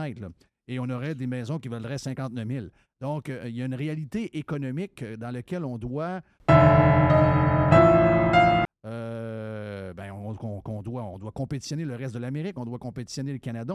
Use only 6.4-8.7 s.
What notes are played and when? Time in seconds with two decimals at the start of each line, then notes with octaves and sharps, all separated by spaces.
6.48 F1 D#2 D3 E5
7.10 D#5
7.71 A1 A2 F3 E5
8.33 F5